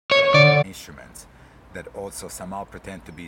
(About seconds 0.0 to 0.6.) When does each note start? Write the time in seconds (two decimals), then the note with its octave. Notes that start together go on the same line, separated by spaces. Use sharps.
0.11 C#5
0.34 D3 D5